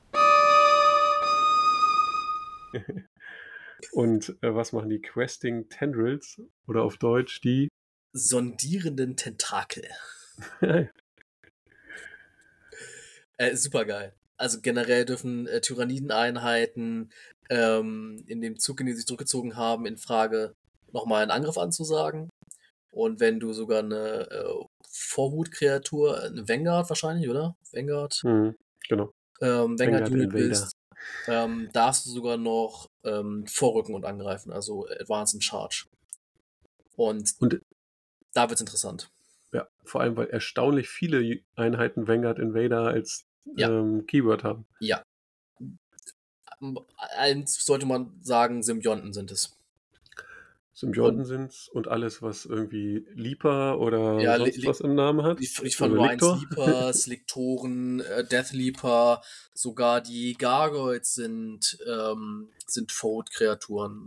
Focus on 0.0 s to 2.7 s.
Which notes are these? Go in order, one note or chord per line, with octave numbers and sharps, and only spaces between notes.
D5 D#6
D#6